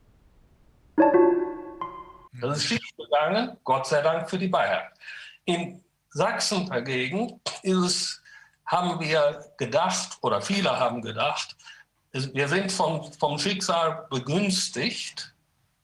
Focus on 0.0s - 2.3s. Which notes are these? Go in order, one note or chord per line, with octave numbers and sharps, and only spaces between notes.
D#4 E4 C#5 D5 A5
F4 F#4
C6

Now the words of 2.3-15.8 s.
Das ist schief gegangen, Gott sei Dank für die Bayern. In Sachsen dagegen ist haben wir gedacht, oder viele haben gedacht, wir sind vom, vom Schicksal begünstigt,